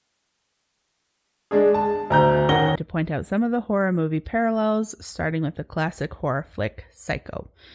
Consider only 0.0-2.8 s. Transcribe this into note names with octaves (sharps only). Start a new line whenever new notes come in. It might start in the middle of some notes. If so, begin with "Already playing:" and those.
G#3 D4 G#4
A5
D2 A#5 G6
D#3 C#4 F#5 A#6 G7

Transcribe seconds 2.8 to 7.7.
to point out some of the horror movie parallels, starting with the classic horror flick Psycho,